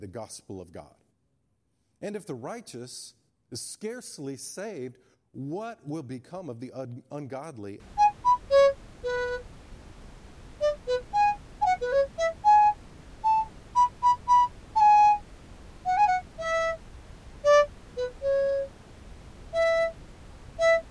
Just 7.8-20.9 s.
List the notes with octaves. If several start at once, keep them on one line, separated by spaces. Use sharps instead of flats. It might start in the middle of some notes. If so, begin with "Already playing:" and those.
G#5
B5
C#5
B4
D5
B4
G#5
G#5
F#5
B4
C#5
E5
G#5
A5
B5
B5
B5
A5
G#5
F#5
G#5
F#5
E5
D5
B4
C#5
E5
E5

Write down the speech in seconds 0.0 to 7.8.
the gospel of God? And if the righteous is scarcely saved, what will become of the ungodly